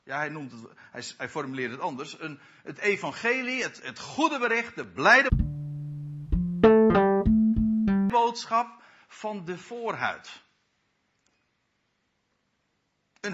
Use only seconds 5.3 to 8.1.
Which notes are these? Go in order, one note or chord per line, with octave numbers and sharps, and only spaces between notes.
C3
D3
F3
A3
F3
G3
A3
A3
G3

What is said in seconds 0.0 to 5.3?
Ja, hij noemt het, hij, hij formuleert het anders. Een, het evangelie, het, het goede bericht, de blijde